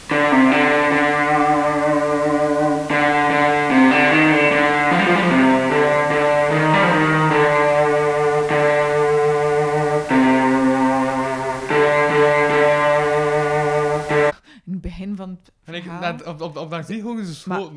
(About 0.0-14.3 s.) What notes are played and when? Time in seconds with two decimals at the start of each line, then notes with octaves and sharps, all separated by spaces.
0.11 D3
0.32 C3
0.52 D3
0.92 D3
2.91 D3
3.31 D3
3.71 C3
3.91 D3
4.11 D#3
4.31 D3
4.52 D3
4.91 F3
4.99 G3
5.07 F3
5.15 G3
5.22 F3
5.30 C3
5.71 D3
6.11 D3
6.51 D#3
6.74 G3
6.83 F3
6.91 D#3
7.31 D3
8.51 D3
10.11 C3
11.70 D3
12.10 D3
12.50 D3
14.10 D3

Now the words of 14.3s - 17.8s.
in het begin van het En ik, verhaal... na, op, op, op ze Maar, schoten.